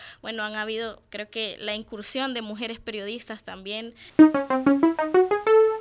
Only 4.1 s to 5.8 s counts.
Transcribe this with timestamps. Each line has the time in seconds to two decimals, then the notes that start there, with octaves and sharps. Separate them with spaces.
4.19 D#4
4.34 C#4
4.50 C4
4.66 C#4
4.83 E4
4.99 D#4
5.14 F#4
5.31 G#4
5.47 A4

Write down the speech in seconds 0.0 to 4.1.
bueno, han habido, creo que la incursión de mujeres periodistas también